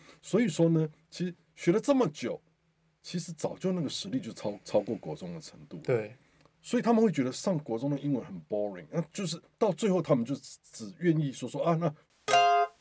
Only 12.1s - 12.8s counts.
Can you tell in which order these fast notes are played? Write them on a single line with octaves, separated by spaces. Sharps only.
G#4 C5 F5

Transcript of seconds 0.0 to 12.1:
所以说呢，其实学了这么久，其实早就那个实力就超超过国中的程度，对，所以他们会觉得上国中的英文很 boring，那就是到最后他们就只愿意说说啊那。